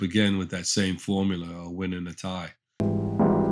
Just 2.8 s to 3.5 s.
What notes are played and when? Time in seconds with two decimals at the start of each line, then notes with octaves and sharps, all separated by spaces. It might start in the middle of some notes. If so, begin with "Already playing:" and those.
Already playing: G#1 G#2 E3 G3
3.19 G#1 G#2 E3 G3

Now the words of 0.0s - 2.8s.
again with that same formula, a win and a tie.